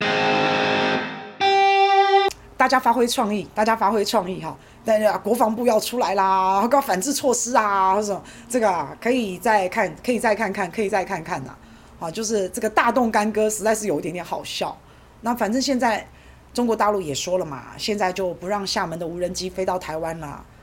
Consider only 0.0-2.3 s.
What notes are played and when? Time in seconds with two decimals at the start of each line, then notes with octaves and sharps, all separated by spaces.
0.02 G#3 C4
1.41 G4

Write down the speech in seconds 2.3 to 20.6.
大家发挥创意，大家发挥创意哈。但是国防部要出来啦，搞反制措施啊，或者什么这个，可以再看，可以再看看，可以再看看呐。好，就是这个大动干戈，实在是有一点点好笑。那反正现在中国大陆也说了嘛，现在就不让厦门的无人机飞到台湾了。